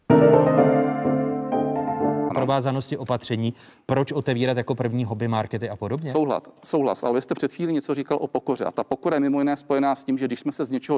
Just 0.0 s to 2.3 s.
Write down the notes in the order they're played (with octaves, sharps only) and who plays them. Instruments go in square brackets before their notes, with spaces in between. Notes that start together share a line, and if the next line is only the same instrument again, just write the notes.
[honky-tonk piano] C3 D#3 A3 D4 A#4 D5
A#4 D5
A4 C5
C5 D#5
D3 A3 C4 D5 F5
D3 A3 C4
D3 A3 C4 D#5 G5
F5 A5
F5 A5
D3 A3 D4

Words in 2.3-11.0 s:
o provázanosti opatření, proč otevírat jako první hobby markety a podobně? Souhlas, souhlas, ale vy jste před chvílí něco říkal o pokoře. A ta pokora je mimo jiné spojená s tím, že když jsme se z něčeho